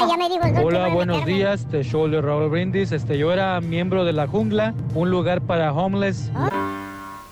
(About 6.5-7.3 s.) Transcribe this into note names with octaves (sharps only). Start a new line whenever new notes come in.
G2 G3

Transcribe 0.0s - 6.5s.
Ya me dijo el Turki, Hola, buenos días, este show de Raúl Brindis. Este, yo era miembro de La Jungla, un lugar para homeless, Ah.